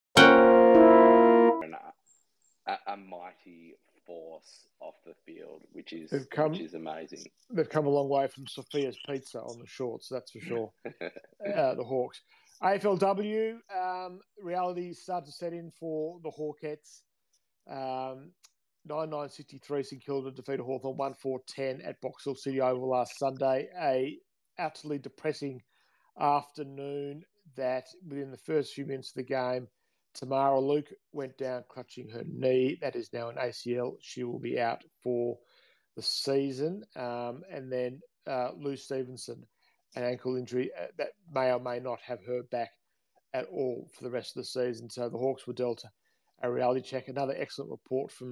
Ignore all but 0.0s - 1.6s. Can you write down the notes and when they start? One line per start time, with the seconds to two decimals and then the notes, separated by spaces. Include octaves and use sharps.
0.17 A#3 C#4 F4 A#4 C5 F#5 G5
0.75 E4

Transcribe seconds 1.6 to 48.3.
an, a, a mighty force off the field, which is They've come- which is amazing. They've come a long way from Sophia's Pizza on the shorts, that's for sure. uh, the Hawks. AFLW, um, reality started to set in for the Hawkettes. Um, 9963 St Kilda defeated Hawthorn 1 4 10 at Box Hill City Oval last Sunday. A utterly depressing afternoon that within the first few minutes of the game, Tamara Luke went down clutching her knee. That is now an ACL. She will be out for the season. Um, and then uh, Lou Stevenson, an ankle injury uh, that may or may not have her back at all for the rest of the season. So the Hawks were dealt a reality check. Another excellent report from